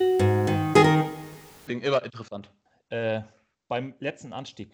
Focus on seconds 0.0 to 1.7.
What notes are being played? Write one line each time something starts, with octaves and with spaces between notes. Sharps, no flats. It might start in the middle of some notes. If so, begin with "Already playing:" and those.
Already playing: F#4
G#2
D#3
D#3 G#4
A#4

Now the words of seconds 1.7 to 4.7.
deswegen immer interessant. Äh, beim letzten Anstieg